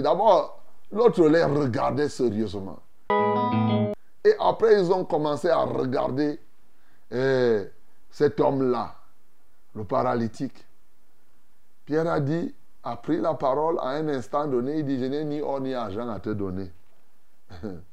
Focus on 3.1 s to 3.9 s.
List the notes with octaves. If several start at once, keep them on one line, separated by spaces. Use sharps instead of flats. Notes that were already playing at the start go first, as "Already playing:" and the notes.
Already playing: G#3 G#4 B4
A2
B3
A2
G#3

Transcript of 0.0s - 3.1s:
D'abord, l'autre les regardait sérieusement.